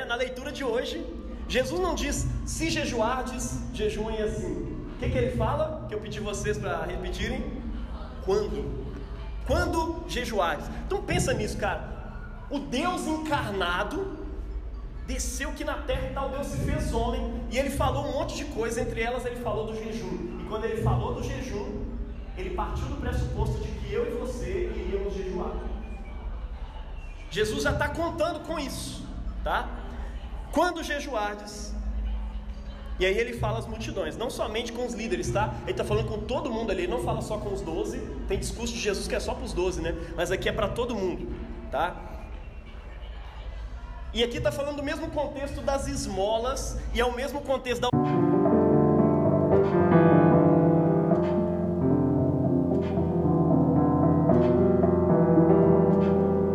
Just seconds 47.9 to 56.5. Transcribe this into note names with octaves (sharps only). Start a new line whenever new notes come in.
B2 D3
F3
D3
G3
F2
A3
D3
A3
G1
G2 G3
F3
G2
E3
A1
D3
A1 E3
A1
G3
F2
A3
F2
C3
F2 D3
D3
G1
C3
F2
C3
F1 G3
G3
E2
F3
D3
E3
F1 C3
D3
E2
F2 B2
G3
F2
F1 E3
E3
G3
F1
G3
C4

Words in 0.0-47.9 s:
Na leitura de hoje, Jesus não diz se jejuardes, jejuem assim. O que, que ele fala? Que eu pedi vocês para repetirem? Quando? Quando jejuardes. Então pensa nisso, cara. O Deus encarnado desceu aqui na terra e tal, Deus se fez homem, e ele falou um monte de coisa, entre elas ele falou do jejum. E quando ele falou do jejum, ele partiu do pressuposto de que eu e você iríamos jejuar. Jesus já está contando com isso, tá? Quando jejuardes, e aí ele fala às multidões, não somente com os líderes, tá? Ele está falando com todo mundo ali, ele não fala só com os doze. Tem discurso de Jesus que é só para os doze, né? Mas aqui é para todo mundo, tá? E aqui está falando do mesmo contexto das esmolas e é o mesmo contexto da